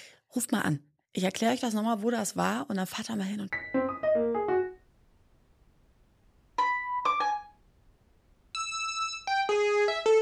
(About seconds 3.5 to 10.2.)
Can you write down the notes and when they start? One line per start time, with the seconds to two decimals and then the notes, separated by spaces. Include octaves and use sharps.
3.53 B6
3.74 C4
3.89 D#6
4.03 D#5
4.15 A#3
4.35 G#4
4.48 F#4
6.58 B5
7.05 D6
7.20 G#5
8.55 E6
9.27 G5
9.49 G#4
9.88 E5
10.06 A4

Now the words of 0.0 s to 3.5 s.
ruft mal an. Ich erkläre euch das nochmal, wo das war und dann fahrt da mal hin und